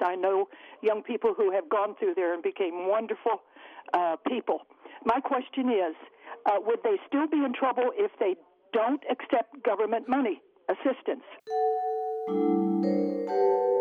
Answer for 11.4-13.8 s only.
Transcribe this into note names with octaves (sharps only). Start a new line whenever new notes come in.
A4 F#5
G3 A3 D4 E4
A#4 C5 C#5
G4 B4 C#5 F#5 A5